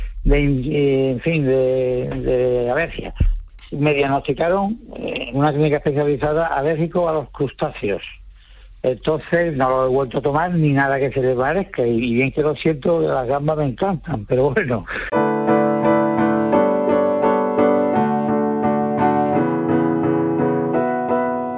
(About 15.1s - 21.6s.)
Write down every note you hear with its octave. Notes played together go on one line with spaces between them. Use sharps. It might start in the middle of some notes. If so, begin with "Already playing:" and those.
D3 A3 E4 B4 D5
D3 A3 E4 B4 D5
D3 A3 E4 B4 D5
D3 A3 E4 B4 D5
G3 B3 D4 A4 C#5
G3 B3 D4 A4 C#5
G3 B3 D4 A4 C#5
G3 B3 D4 A4 C#5
D3 A3 D4 F#4
D3 A3 D4 F#4
D3 A3 D4 F#4
D3 A3 D4 F#4
C#3 E3 B3
C#3 E3 B3
C#3 E3 B3
C#3 E3 B3
B3 F#4 B4 E5
B3 F#4 B4 E5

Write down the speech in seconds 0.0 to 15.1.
de, en fin, de, de alergia. Me diagnosticaron en una clínica especializada alérgico a los crustáceos entonces no lo he vuelto a tomar ni nada que se le parezca. Y bien que lo siento, las gambas me encantan, pero bueno.